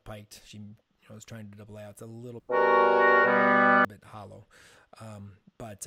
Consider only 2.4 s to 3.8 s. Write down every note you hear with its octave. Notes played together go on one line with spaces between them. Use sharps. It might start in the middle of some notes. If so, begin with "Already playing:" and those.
B2 G3 C#4 F#4 A#4
B2 G3 B3